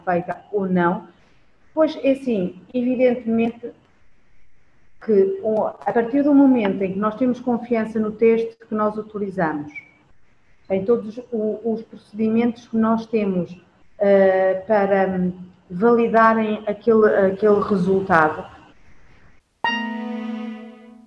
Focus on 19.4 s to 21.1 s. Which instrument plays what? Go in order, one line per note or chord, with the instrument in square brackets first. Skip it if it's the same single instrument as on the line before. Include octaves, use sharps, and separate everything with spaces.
[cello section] A3 B3 [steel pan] A#5